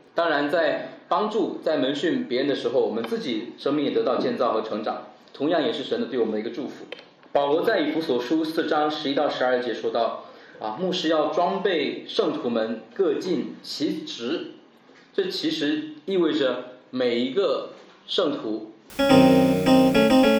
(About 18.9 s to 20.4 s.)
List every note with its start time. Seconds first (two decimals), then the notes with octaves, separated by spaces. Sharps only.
18.99 C#4
19.10 F#2 D#3 C4 D#4
19.66 C4 D#4
19.95 A3 C#4
20.10 C4 D#4
20.23 A3 C#4